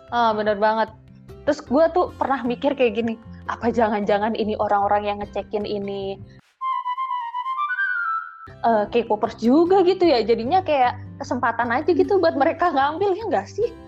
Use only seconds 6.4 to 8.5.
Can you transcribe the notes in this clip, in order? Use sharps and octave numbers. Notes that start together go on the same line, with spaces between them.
C6
B5
B5
C6
B5
A#5
B5
C6
D6
F#6
G6
F#6
F6
E6